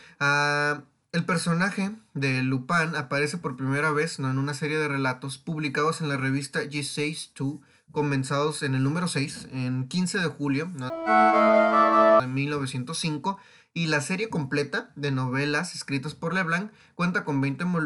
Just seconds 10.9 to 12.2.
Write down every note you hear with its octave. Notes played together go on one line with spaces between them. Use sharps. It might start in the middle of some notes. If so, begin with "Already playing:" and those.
Already playing: E4
A3 E5 F#5
A3 D#5 F5
D#5 F5
E4
D5 E5
A3
D5 E5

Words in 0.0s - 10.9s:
Ah, el personaje de Lupin aparece por primera vez ¿no? en una serie de relatos publicados en la revista G62, comenzados en el número 6, en 15 de julio ¿no?